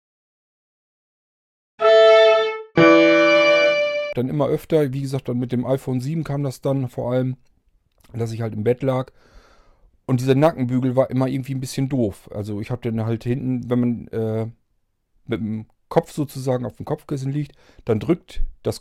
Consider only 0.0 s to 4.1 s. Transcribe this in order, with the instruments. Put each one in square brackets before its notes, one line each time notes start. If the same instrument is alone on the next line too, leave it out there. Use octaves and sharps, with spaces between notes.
[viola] A4 [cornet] E5
[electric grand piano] E3 [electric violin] D5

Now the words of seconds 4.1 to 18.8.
dann immer öfter, wie gesagt, dann mit dem iPhone 7 kam das dann vor allem, dass ich halt im Bett lag. Und dieser Nackenbügel war immer irgendwie ein bisschen doof. Also ich habe dann halt hinten, wenn man äh, mit dem Kopf sozusagen auf dem Kopfkissen liegt, dann drückt das